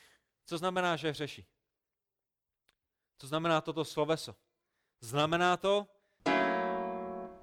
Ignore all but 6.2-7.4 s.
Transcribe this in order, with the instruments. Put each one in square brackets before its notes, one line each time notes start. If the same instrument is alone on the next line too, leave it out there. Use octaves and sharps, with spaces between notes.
[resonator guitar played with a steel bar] F#3 A3 A#3 C#4 E4